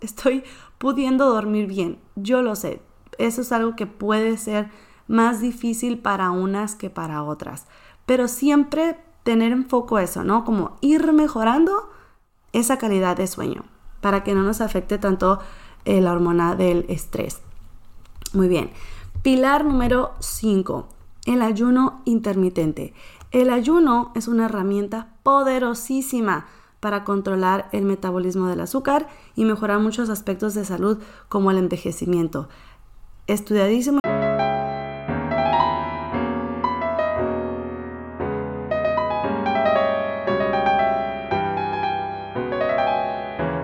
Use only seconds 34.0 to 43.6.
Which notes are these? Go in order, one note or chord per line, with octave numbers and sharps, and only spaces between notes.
C#2 C#3 G#3 C#4 E5
E5
G5
E2 D#3 A#3 C#4
E5
G5
G#5
A#5
B5
E2 B2 A#3 C#4
B5
E5
D#5
E2 B2 A#3 C#4
E2 C#3 G#3 B3
D#5
D#5
B5
G#5
G#2 G3 A#3 C#4
G5
E5
D#5
C#5
C#2 B2 G3 C#5
D#5
G5
G5
E5
G2 E3 G3 G5
G#5
G#5
G5
C#2 B2 G#3 B3
C#5
D#5
E5
G5
G#5
D#2 C#3 E3 A#3 C#4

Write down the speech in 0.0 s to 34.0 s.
estoy pudiendo dormir bien. Yo lo sé. Eso es algo que puede ser más difícil para unas que para otras. Pero siempre tener en foco eso, ¿no? Como ir mejorando esa calidad de sueño para que no nos afecte tanto eh, la hormona del estrés. Muy bien. Pilar número 5, el ayuno intermitente. El ayuno es una herramienta poderosísima para controlar el metabolismo del azúcar y mejorar muchos aspectos de salud como el envejecimiento estudiadísimo